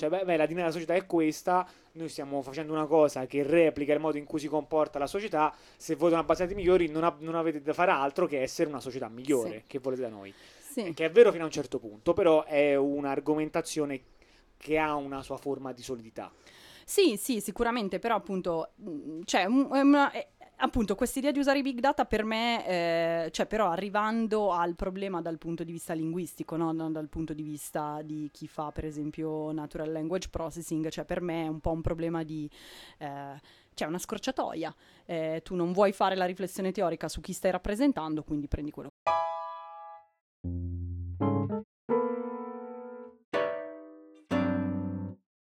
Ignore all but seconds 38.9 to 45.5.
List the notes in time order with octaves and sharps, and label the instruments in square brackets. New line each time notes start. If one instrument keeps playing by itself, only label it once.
[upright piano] E5 G#5 B5 D6
[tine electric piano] F2
G#2 C#3 G3 C#4 A4 C6
G#3 A4
[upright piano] A#3 B3 A4 A#4 B5
[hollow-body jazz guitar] D#4 G4 B4 C#5 D5 E5
G2 F#3 C4 D4